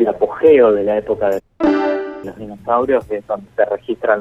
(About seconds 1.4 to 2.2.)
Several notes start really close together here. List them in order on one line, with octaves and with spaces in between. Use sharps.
E4 D4 G4